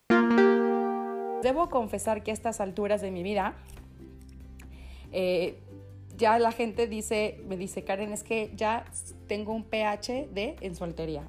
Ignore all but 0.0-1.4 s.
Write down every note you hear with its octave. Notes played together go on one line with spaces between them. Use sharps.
A#3 F4
A#3
G4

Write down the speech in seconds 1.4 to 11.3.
debo confesar que a estas alturas de mi vida, eh, ya la gente dice, me dice, Karen, es que ya tengo un PhD en soltería,